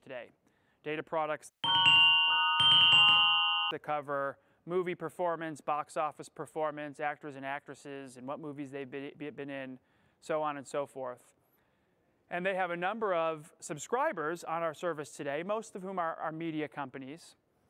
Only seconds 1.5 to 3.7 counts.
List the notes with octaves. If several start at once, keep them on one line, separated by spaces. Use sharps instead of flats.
A#5 C#6 F#6 G7
F#7
F7
F#7
A#5 D#6 F#6
G7
F#7
F7
G#5 C6 D#6 F7
F#7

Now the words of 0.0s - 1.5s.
today. Data products